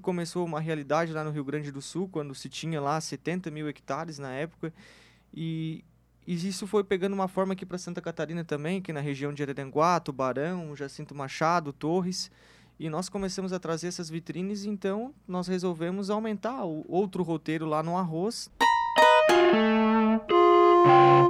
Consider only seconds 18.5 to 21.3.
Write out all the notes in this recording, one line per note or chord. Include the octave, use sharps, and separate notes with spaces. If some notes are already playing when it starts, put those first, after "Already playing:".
A#5 B5
B4 D#5 A#5
F4 F#4 D#5 G#5
A3
F4 G#4
C#3 G5